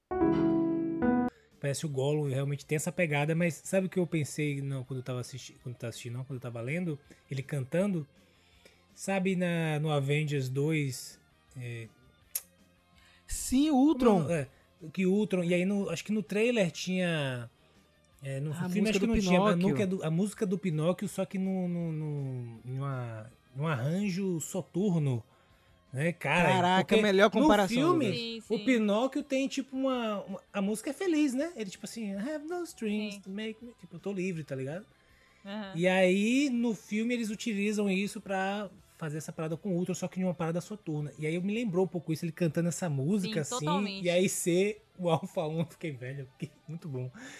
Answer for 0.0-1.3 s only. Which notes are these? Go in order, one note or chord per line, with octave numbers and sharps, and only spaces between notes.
F#4
C#3 E3 G#3 E4
B3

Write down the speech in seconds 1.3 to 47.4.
Parece o Gollum, realmente tem essa pegada, mas sabe o que eu pensei não, quando eu tava assistindo, quando eu tava assistindo, não, quando eu tava lendo, ele cantando? Sabe na, no Avengers 2, é, Sim, o Ultron. Não, é, que Ultron. E aí, no, acho que no trailer tinha. É, no A filme acho que não tinha, mas Pinóquio. nunca é do- a música do Pinóquio, só que no, no, no, numa, num arranjo soturno. Né, cara? Caraca, porque melhor comparação, No filme. Sim, sim. o Pinóquio tem tipo uma, uma- A música é feliz, né? Ele tipo assim, I have no strings Sim. to make me. Tipo, eu tô livre, tá ligado? Aham. E aí, no filme, eles utilizam isso pra fazer essa parada com o Ultron, só que em uma parada soturna. E aí eu me lembrou um pouco isso, ele cantando essa música, Sim, assim. totalmente. E aí ser o Alpha 1, eu fiquei velho, eu fiquei muito bom.